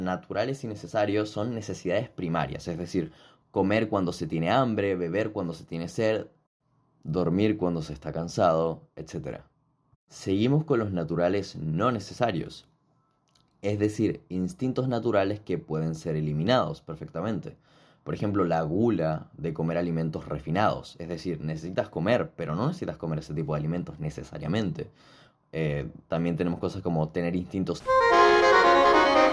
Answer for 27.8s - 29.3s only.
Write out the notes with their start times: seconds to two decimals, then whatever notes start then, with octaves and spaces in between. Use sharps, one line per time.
27.88 C5
28.00 A#4
28.12 F4 G#4
28.42 G#4 C5
28.52 F#4 A#4
28.63 C#4 F4
28.74 C#4
28.83 F4 G#4
28.94 D#4 F#4
29.05 C#4
29.15 C4 D#4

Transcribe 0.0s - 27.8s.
naturales y necesarios, son necesidades primarias, es decir, comer cuando se tiene hambre, beber cuando se tiene sed, dormir cuando se está cansado, etc. Seguimos con los naturales no necesarios, es decir, instintos naturales que pueden ser eliminados perfectamente. Por ejemplo, la gula de comer alimentos refinados, es decir, necesitas comer, pero no necesitas comer ese tipo de alimentos necesariamente. Eh, también tenemos cosas como tener instintos